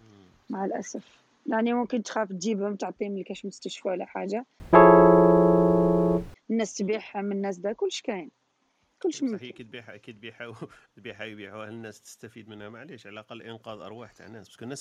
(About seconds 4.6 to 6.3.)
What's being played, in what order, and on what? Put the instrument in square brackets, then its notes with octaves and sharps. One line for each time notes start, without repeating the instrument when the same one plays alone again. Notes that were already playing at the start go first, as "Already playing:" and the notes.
[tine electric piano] F3 E4 G#4 A4 C#5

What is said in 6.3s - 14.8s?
الناس تبيعها من الناس دا كلش كاين كلش بصح هي كي تبيعها كي تبيعها تبيعها يبيعوها الناس تستفيد منها معليش على الأقل إنقاذ أرواح تاع الناس parce que الناس